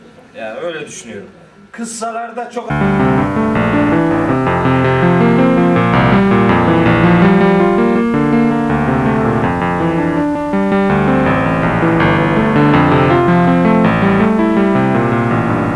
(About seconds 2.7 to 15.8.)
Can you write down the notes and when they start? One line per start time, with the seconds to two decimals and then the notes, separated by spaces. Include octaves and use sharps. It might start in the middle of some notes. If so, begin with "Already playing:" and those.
Already playing: D2
2.81 G3
2.99 C3
3.18 G2
3.36 A3
3.55 A#1
3.73 D4
3.92 E3
4.11 A1
4.29 C3
4.46 F2
4.65 C3
4.84 C3
5.02 F3
5.20 A#3
5.38 C4
5.58 F3
5.76 A#2
5.93 C2
6.12 G3
6.31 A#2
6.49 F2
6.68 E3
6.86 A#1
7.03 F3
7.22 G3
7.41 G3
7.60 F4
7.78 A#3
7.95 A#3
8.14 D3
8.33 A#3
8.51 A#3
8.70 D2
8.88 C3
9.06 A3
9.25 A#2
9.43 F2
9.61 F2
9.80 E3
9.98 D4
10.17 D4
10.35 D4
10.53 G3
10.72 G3
10.89 D2
11.08 C4
11.26 A1
11.46 A1
11.63 A#1
11.82 E3
12.00 G1
12.18 G1
12.36 A3
12.56 D3
12.73 F2
12.91 C3
13.10 F4
13.28 F3
13.47 C4
13.65 A3
13.84 A1
14.02 G3
14.20 A3
14.39 E4
14.57 G3
14.75 C3
14.94 A#2
15.12 A#2
15.31 A1
15.49 G2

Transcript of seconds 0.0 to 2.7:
Yani öyle düşünüyorum. Kıssalarda çok